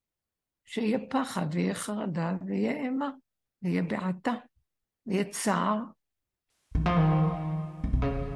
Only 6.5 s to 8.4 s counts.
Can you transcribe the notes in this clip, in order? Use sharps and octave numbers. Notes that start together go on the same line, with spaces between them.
D#3
F3
D#3
C#3
C3
C#3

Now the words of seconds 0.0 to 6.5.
שיהיה פחד ויהיה חרדה ויהיה אימה ויהיה בעתה ויהיה צער